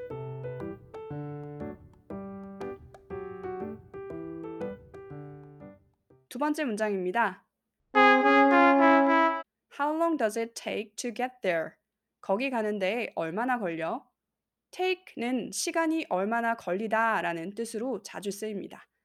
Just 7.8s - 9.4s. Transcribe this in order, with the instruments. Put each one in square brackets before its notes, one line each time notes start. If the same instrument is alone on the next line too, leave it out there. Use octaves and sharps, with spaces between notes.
[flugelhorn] C4 [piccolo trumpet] G#4
[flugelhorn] C#4 [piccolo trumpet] G#4
[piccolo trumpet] F4
E4
E4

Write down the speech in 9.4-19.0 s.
How long does it take to get there? 거기 가는데 얼마나 걸려? take는 시간이 얼마나 걸리다 라는 뜻으로 자주 쓰입니다.